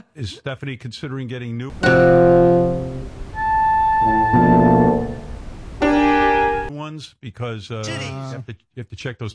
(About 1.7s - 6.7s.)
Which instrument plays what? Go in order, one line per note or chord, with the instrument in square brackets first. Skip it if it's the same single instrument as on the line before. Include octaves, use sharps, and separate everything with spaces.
[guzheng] C3 F#4 [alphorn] F3
[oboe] A5
[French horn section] A2
[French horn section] D2 A#3 [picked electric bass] B2 F3
[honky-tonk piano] D4 [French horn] G4 [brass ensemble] A#4 G#5